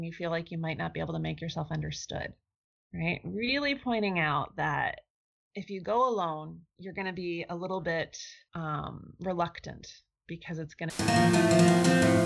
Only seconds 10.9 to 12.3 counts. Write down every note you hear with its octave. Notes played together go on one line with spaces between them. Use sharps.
A2
A#3
F3
A2 A3
F3
A#3
A2
F3 C4
A2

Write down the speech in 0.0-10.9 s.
you feel like you might not be able to make yourself understood right? Really pointing out that if you go alone, you're going to be a little bit um, reluctant because it's going